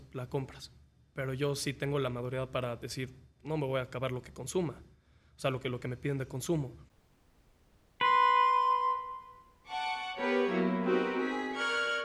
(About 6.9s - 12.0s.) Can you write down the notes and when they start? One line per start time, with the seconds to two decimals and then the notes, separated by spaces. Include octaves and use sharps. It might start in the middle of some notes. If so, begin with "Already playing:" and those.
8.01 B4 C6
9.68 F#5 A5 C#6 D6
10.18 B3 G4 A#4 B4 C#5
10.50 F#3 A#3 B3 E4
10.83 C4 D#4 F#4 G4 A#4 B4
11.22 G#4 B6
11.57 A#4 D5 C#6 F6 F#6 G#6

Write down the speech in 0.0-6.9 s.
la compras, pero yo sí tengo la maduridad para decir, no me voy a acabar lo que consuma, o sea, lo que, lo que me piden de consumo.